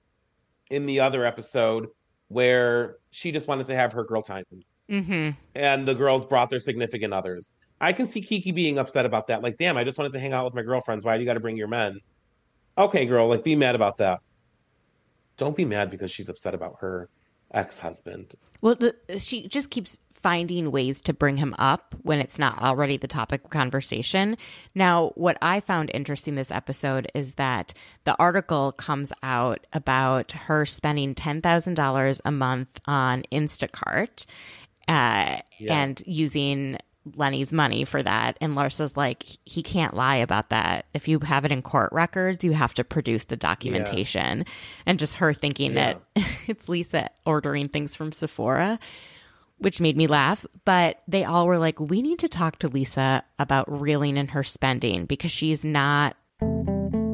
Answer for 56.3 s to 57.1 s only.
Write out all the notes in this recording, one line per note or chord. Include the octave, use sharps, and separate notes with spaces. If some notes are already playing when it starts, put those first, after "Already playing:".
E2 C3 A3
G3
A3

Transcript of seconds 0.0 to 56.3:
in the other episode where she just wanted to have her girl time Mm-hmm. and the girls brought their significant others. I can see Kiki being upset about that. Like, damn, I just wanted to hang out with my girlfriends. Why do you got to bring your men? Okay, girl, like, be mad about that. Don't be mad because she's upset about her ex husband. Well, the, she just keeps finding ways to bring him up when it's not already the topic of conversation. Now, what I found interesting this episode is that the article comes out about her spending $10,000 a month on Instacart uh, Yeah. and using Lenny's money for that. And Larsa's like, he can't lie about that. If you have it in court records, you have to produce the documentation. And just her thinking Yeah. that it's Lisa ordering things from Sephora, which made me laugh. But they all were like, we need to talk to Lisa about reeling in her spending because she's not